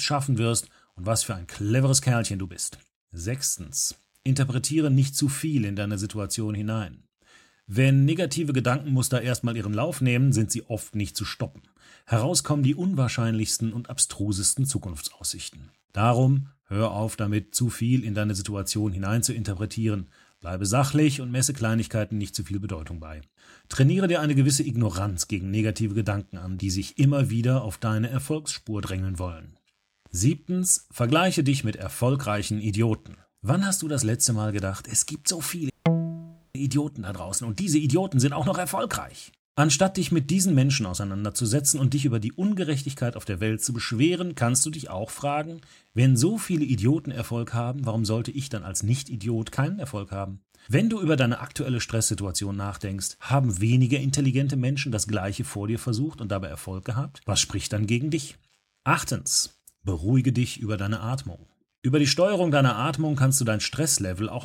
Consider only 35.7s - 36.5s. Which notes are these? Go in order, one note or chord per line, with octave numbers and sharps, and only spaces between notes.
E3